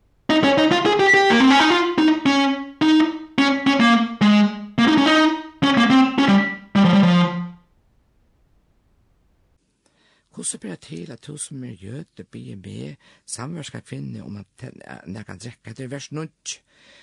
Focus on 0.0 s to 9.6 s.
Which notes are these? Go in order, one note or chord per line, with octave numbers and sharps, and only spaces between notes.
D#4
C#4
D#4
F4
G#4
G4
G4
A#3
C4
C#4
D#4
F4
D#4
C#4
D#4
C#4
C#4
A#3
G#3
A#3
D#4
C#4
D#4
C#4
A#3
C4
C#4
G3
G3
F3
G3
F3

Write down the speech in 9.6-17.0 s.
hvordan blir det til at hun som er jød, blir med samverska kvinne om at jeg kan drekke, det er vers nunt.